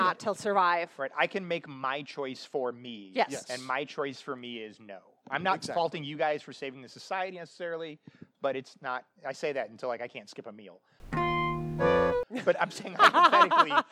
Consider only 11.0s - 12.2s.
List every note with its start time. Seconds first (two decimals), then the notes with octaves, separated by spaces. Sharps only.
11.13 D#2 F4 C6
11.80 F2 F3 B4 C#5 D5